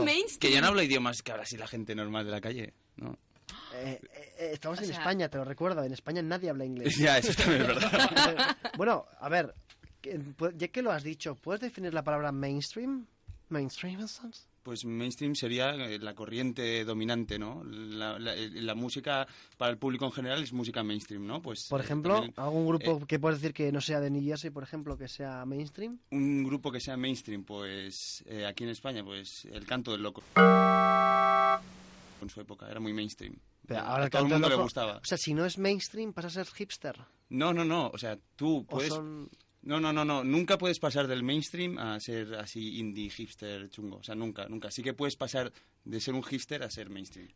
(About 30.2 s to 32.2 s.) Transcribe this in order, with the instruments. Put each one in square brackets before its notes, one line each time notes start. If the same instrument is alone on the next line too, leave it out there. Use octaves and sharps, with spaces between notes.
[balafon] F#3 A#4 [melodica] G4 E5 C#6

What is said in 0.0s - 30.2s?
mainstream. Que yo no hablo idiomas que habla así la gente normal de la calle, ¿no? Eh, eh, eh, estamos O en sea- España, te lo recuerdo. En España nadie habla inglés. ya, eso también es verdad. bueno, a ver, que- pu- ya que lo has dicho, ¿puedes definir la palabra mainstream? Mainstream, ¿sabes? Pues mainstream sería eh, la corriente dominante, ¿no? La, la- eh, la música para el público en general es música mainstream, ¿no? Pues Por eh, ejemplo, también, algún grupo eh, que puedes decir que no sea de New Jersey, por ejemplo, que sea mainstream. un grupo que sea mainstream, pues eh, aquí en España, pues el canto del loco